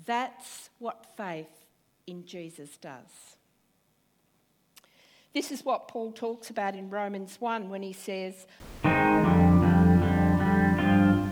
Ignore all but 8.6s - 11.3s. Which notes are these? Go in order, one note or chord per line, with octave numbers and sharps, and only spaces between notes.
D#3 G#3 C4 D#4
F2 D3 G3
F2 D3 G3
F2 D3 G3
F2 D3 G3
G2 F3 C4 F4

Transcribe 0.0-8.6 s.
That's what faith in Jesus does. This is what Paul talks about in Romans 1 when he says,